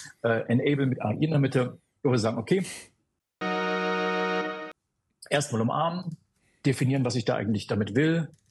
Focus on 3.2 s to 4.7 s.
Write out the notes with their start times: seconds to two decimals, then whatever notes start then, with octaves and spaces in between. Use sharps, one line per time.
3.41 F#3 D#4 A#4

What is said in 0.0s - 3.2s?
äh, Enable mit AI in der Mitte, wo wir sagen, okay,